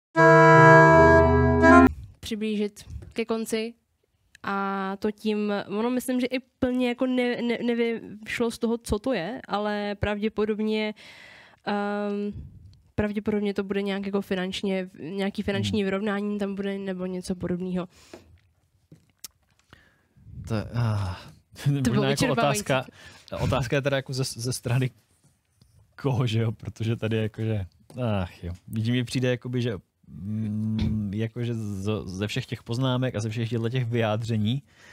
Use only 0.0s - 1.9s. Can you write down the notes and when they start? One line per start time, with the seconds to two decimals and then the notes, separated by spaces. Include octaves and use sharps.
0.16 D#3 E4
0.52 C3
0.89 E2
1.25 E2
1.62 C4 E4
1.70 F4